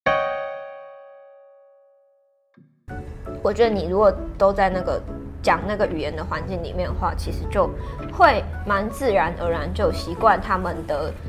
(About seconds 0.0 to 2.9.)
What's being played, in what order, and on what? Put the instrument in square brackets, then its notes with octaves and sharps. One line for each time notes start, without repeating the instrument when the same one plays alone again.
[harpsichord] C#5 D#5 F#5 G5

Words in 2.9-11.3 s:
我觉得你如果都在那个。讲那个语言的环境里面的话，其实就会蛮自然而然就习惯他们的